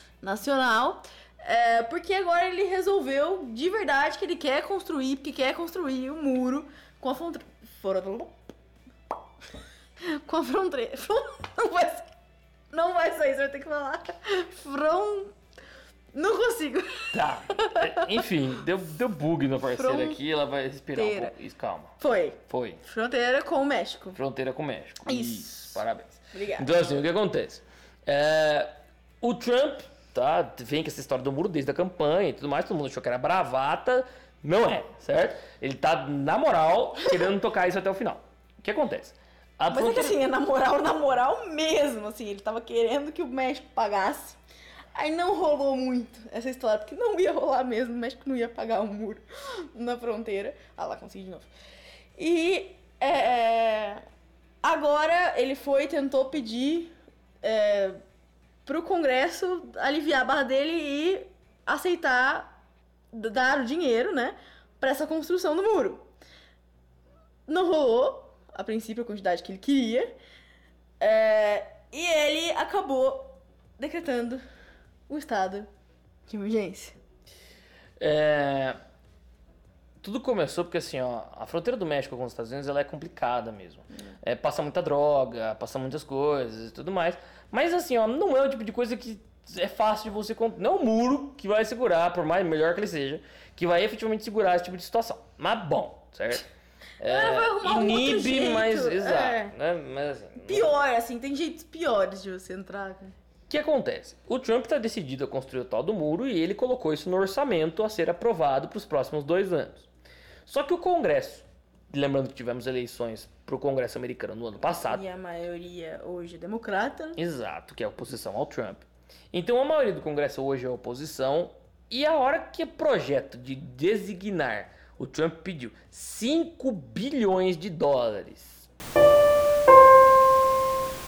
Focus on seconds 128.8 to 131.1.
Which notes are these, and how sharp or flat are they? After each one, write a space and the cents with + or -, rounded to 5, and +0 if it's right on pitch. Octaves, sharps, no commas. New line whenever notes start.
D5 -5
C5 +15